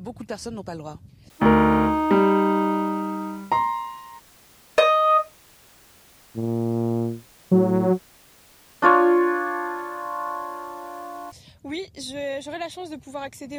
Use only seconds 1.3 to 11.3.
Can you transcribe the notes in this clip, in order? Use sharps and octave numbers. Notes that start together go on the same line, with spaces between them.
D2 D#4 A#4
G3
A#5 C6
D#5
A#2
A2 F#3
D4 F4 C#5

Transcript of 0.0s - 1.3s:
beaucoup de personnes n'ont pas le droit?